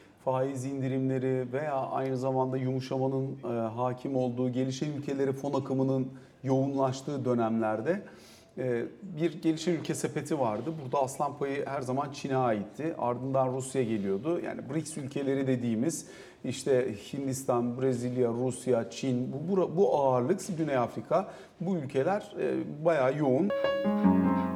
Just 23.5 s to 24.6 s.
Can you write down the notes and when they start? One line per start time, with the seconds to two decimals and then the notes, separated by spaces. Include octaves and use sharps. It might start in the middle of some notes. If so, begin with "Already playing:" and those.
Already playing: C#5
23.64 C#5
23.84 G#3
24.04 F#2
24.24 C4